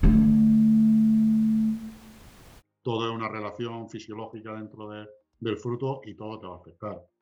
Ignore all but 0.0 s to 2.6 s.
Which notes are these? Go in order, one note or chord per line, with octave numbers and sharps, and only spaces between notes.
D3 A3